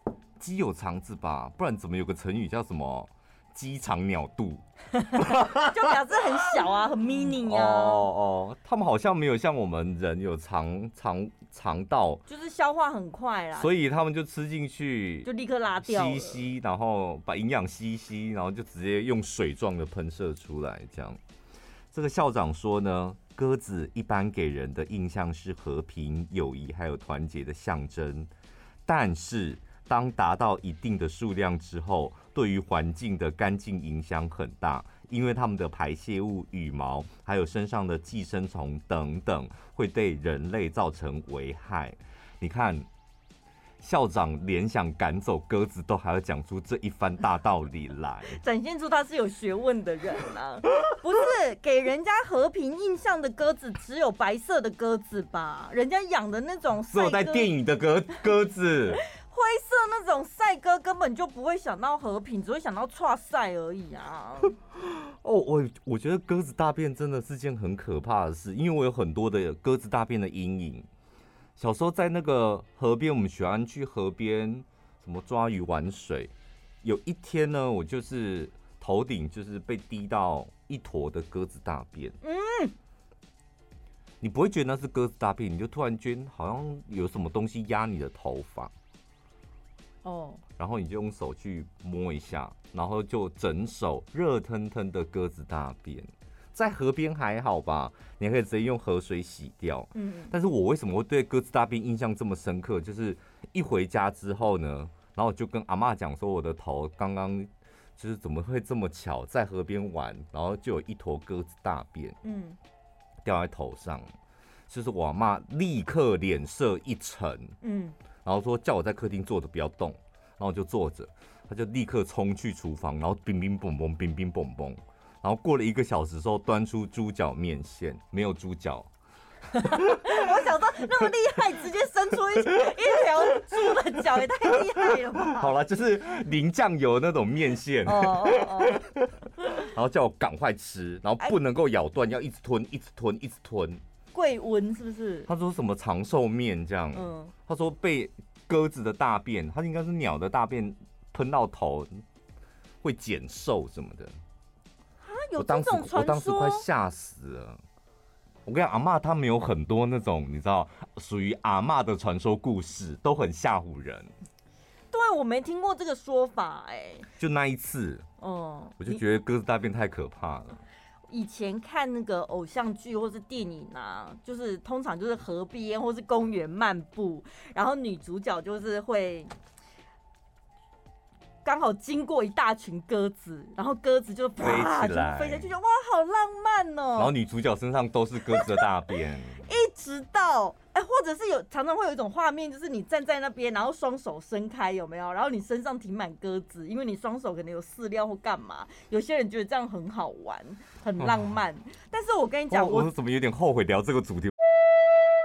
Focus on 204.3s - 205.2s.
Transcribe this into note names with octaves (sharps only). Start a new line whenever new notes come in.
E5